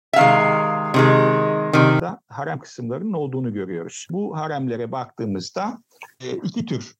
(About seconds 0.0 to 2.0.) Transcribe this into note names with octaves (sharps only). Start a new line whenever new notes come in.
E5
C3 D#3 G#3 F5
C3 D#3 G#3
C3 D#3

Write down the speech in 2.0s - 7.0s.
da harem kısımlarının olduğunu görüyoruz. Bu haremlere baktığımızda e, iki tür